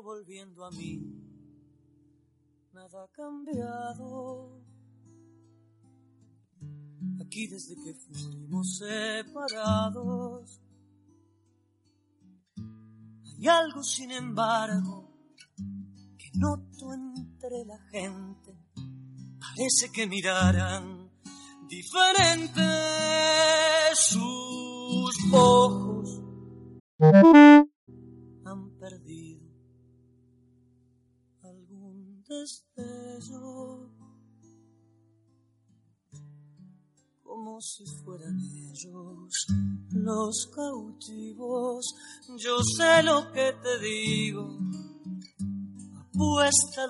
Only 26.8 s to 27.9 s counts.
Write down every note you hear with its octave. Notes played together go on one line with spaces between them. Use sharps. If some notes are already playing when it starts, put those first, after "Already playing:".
D#3
G3
E4
D4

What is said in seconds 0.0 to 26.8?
volviendo a mí, nada ha cambiado. Aquí desde que fuimos separados, hay algo sin embargo que noto entre la gente. Parece que miraran diferente sus ojos.